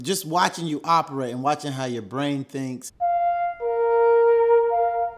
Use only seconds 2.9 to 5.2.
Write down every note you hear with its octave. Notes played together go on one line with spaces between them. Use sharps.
F5
A#4
F5